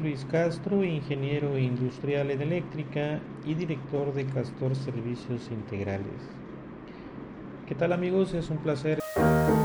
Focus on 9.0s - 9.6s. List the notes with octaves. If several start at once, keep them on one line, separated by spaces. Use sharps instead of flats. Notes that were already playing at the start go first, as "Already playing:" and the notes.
Already playing: D#5
D#2 D#3 A#3
D#3 A3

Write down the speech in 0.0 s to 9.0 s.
Luis Castro, ingeniero industrial en eléctrica y director de Castor Servicios Integrales. ¿Qué tal amigos? Es un placer